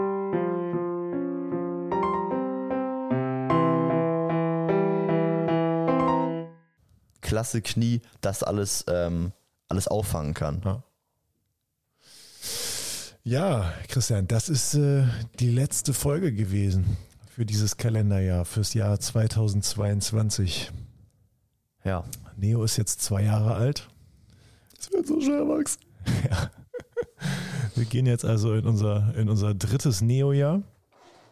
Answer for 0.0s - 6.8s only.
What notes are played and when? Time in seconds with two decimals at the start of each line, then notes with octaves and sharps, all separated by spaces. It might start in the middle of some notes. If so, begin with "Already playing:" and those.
Already playing: G3 C6
0.33 F3
0.73 F3
1.13 C#4
1.52 F3
1.91 G3 A#5
2.03 C6
2.14 A#5
2.31 C4
2.70 C4
3.11 C3
3.50 E3 C6
3.90 E3
4.29 E3
4.69 G3
5.09 E3
5.48 E3
5.88 C4 C6
6.00 C6
6.08 A#5